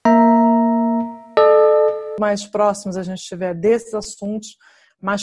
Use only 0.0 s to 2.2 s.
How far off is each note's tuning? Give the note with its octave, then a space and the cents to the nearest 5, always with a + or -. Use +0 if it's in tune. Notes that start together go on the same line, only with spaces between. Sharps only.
A#3 +0 E5 +0 A#5 +0
A4 -15 D5 +45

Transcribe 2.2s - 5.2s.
mais próximos a gente estiver desses assuntos, mais